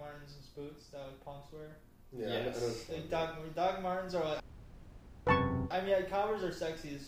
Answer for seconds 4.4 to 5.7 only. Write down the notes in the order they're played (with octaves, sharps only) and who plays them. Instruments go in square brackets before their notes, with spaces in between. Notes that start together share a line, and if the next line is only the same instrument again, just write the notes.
[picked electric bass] E1 F#2 C3 [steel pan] B4 A5 C#6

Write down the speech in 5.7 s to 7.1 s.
I mean, like, Converse are sexy as